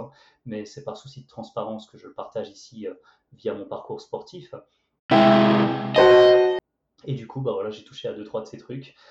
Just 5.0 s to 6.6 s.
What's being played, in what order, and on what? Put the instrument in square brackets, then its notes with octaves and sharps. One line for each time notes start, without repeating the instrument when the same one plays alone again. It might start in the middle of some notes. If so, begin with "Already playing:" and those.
[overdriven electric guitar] C3 G#3 [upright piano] E4 E5 G5
[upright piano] F#4 C5 A5 [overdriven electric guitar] D#5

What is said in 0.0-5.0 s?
Hein. mais c'est par souci de transparence que je le partage ici euh, via mon parcours sportif.